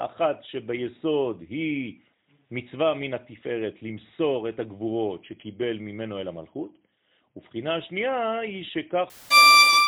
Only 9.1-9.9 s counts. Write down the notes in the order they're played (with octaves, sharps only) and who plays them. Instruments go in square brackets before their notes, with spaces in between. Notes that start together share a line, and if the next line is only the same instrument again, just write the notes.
[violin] D6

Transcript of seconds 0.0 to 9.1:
אחת שביסוד היא מצווה מן התפארת למסור את הגבורות שקיבל ממנו אל המלכות, ובחינה השנייה היא שכך